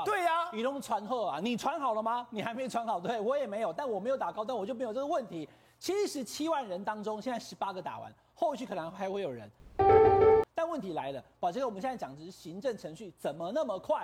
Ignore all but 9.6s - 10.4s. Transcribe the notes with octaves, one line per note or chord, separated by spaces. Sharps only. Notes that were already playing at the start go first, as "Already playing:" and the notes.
G4
A4
G4
A4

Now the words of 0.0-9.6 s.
对呀、啊，雨龙传鹤啊，你传好了吗？你还没传好，对，我也没有，但我没有打高端，我就没有这个问题。七十七万人当中，现在十八个打完，后续可能还会有人。